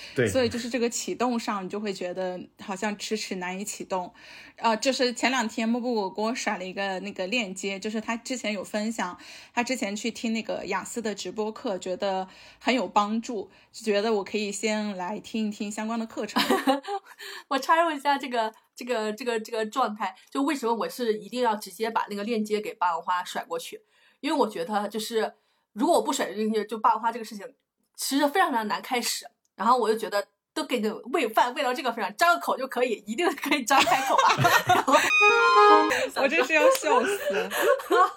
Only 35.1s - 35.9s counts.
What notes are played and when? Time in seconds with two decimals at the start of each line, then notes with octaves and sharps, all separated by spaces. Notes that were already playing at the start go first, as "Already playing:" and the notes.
Already playing: D#6
35.21 G#4
35.29 A#4
35.42 C6
35.55 G#4
35.70 D#4